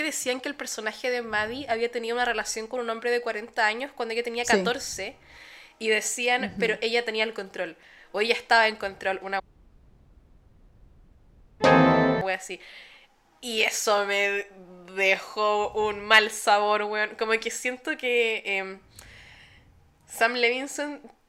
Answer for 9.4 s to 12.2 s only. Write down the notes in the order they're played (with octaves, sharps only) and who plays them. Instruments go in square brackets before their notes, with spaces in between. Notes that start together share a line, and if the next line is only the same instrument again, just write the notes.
[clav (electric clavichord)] D#2 D#4 G#5 [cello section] E3 A4 [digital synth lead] C4